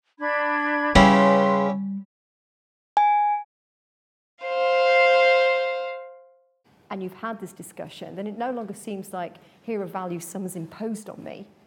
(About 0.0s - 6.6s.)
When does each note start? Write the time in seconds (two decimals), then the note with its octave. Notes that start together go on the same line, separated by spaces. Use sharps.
0.20 D4 B5 G#6
0.95 C#3 G3 C#4 E4 G4 B4 C6
2.97 G#5
4.45 C5 F5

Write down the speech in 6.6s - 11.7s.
and you've had this discussion, then it no longer seems like here are values someone's imposed on me.